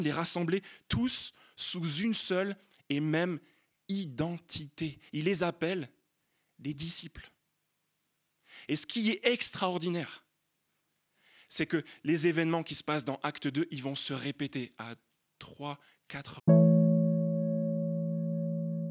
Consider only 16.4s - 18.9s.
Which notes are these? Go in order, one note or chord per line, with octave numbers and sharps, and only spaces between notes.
E3 A3 C#5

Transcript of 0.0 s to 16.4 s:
de les rassembler tous sous une seule et même identité. Il les appelle des disciples. Et ce qui est extraordinaire, c'est que les événements qui se passent dans Acte 2, ils vont se répéter à trois, quatre